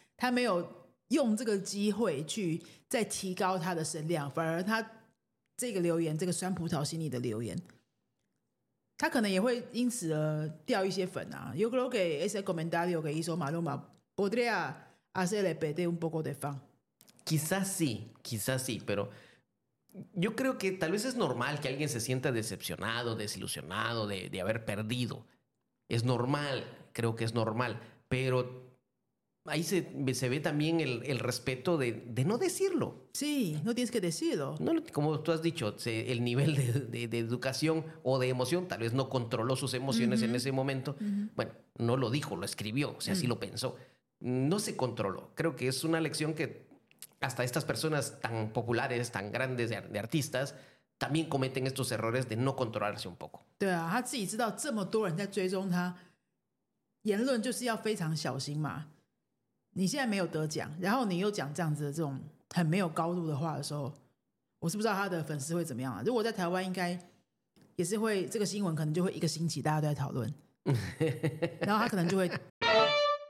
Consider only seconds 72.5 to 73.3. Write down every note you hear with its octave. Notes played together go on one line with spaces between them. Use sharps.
A#4
E5
A4
D5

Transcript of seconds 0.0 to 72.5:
他没有用这个机会去再提高他的声量，反而他这个留言，这个酸葡萄心理的留言，他可能也会因此而掉一些粉啊。Yo creo que ese comentario que hizo Maluma podría hacerle perder un poco de fan. Quizás sí, quizás sí, pero yo creo que tal vez es normal que alguien se sienta decepcionado, desilusionado de, de haber perdido. Es normal, creo que es normal, pero ahí se, se ve también el, el respeto de, de no decirlo. Sí, no tienes que decirlo. No, como tú has dicho, se- el nivel de, de- educación o de emoción, tal vez no controló sus emociones en ese momento. Bueno, no lo dijo, lo escribió, o sea, así lo pensó. No se controló. Creo que es una lección que hasta estas personas tan populares, tan grandes de, de artistas, también cometen estos errores de no controlarse un poco. 对啊，他自己知道这么多人在追踪他，言论就是要非常小心嘛。你现在没有得奖，然后你又讲这样子的这种很没有高度的话的时候，我是不知道他的粉丝会怎么样啊。如果在台湾，应该也是会这个新闻可能就会一个星期大家都在讨论，然后他可能就会